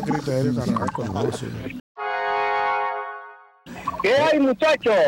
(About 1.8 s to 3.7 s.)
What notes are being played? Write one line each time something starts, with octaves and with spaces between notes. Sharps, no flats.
G#4 C5 F5 F#5 A#5 C#6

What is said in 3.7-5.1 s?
¿Qué hay, muchachos?